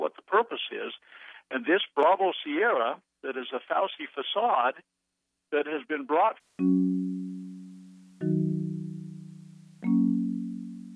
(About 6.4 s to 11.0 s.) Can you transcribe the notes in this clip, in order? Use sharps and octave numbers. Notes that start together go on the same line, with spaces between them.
F#3 C#4 F#4
D#3 F#3 D#4 F#4
F#3 A#3 C#4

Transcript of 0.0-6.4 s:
what the purpose is. And this Bravo Sierra, that is a Fauci facade, that has been brought